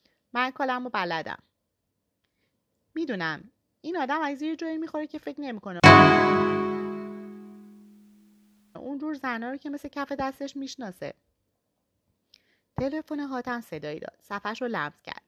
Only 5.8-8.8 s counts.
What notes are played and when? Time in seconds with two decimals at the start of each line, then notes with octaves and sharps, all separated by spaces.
5.84 G#3 E4 F#4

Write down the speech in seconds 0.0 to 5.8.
من کارم و بلدم. می‌دونم. این آدم از یه جایی می‌خوره که فکر نمی‌کنه.